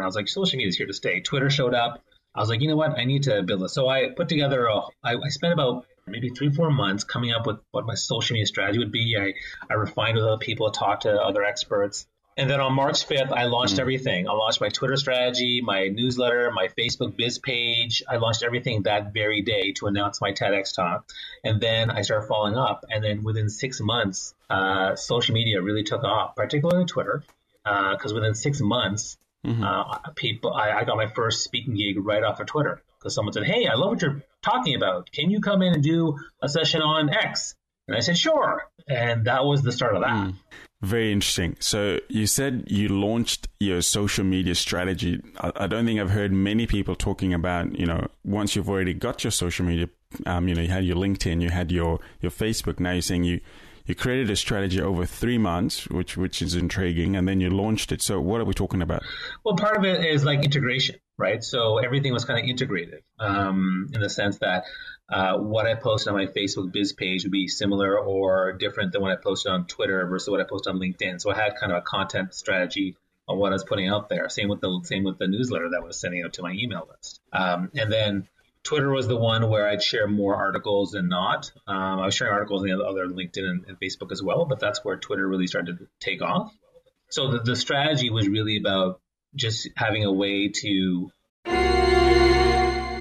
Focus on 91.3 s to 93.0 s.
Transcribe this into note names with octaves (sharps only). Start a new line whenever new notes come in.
C2 A#3 F4 F#4 F#5 C7